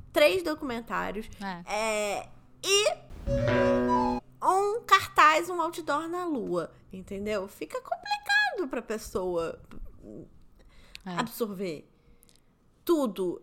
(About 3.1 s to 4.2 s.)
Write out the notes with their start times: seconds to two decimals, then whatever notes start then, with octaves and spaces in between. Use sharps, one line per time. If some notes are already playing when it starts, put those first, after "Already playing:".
3.27 B2 C#5
3.37 A2 D5
3.47 B2
3.55 C#5
3.87 B5
3.96 A5
4.04 G#5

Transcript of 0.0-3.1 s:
três documentários, É. é, e